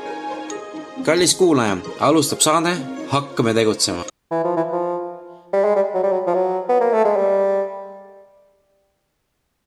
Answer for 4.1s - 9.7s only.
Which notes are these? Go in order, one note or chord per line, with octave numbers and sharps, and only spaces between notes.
E3
F3
E3
F3
G3
G#3
G3
F#3
G3
F#3
F3
F#3
B3
A#3
A3
G#3
G3